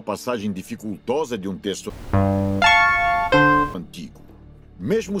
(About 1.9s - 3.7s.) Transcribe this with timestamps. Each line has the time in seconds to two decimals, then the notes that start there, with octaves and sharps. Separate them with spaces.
2.13 G2
2.62 F5 A5 C#6
3.32 D3 C5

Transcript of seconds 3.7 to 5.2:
antigo. Mesmo